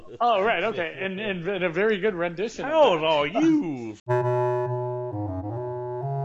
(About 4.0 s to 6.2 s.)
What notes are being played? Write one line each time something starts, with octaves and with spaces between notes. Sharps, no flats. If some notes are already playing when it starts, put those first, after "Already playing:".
B2
B2
B2
G#2
F#2
G#2
A#2
B2
C#3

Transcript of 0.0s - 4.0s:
Oh right, okay, and, and, and a very good rendition. that. are you?